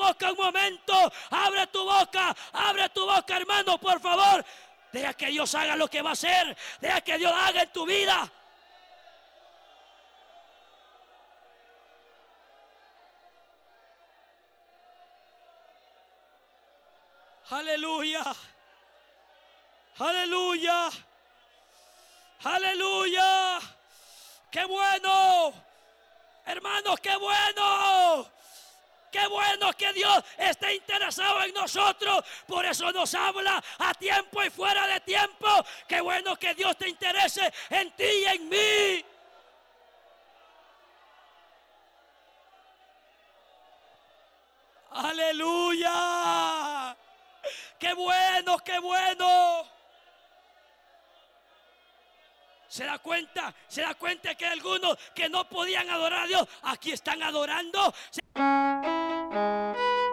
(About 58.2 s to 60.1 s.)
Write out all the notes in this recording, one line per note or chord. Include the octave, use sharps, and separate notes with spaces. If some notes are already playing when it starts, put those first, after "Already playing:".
C#4
E4
G#3
B4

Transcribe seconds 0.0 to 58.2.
boca un momento. Abre tu boca. Abre tu boca, hermano, por favor. Deja que Dios haga lo que va a hacer. Deja que Dios haga en tu vida. Aleluya. Aleluya. Aleluya. Qué bueno. Hermanos, qué bueno. Qué bueno que Dios esté interesado en nosotros. Por eso nos habla a tiempo y fuera de tiempo. Qué bueno que Dios te interese en ti y en mí. Aleluya. Qué bueno, qué bueno. Se da cuenta, se da cuenta que algunos que no podían adorar a Dios, aquí están adorando. Se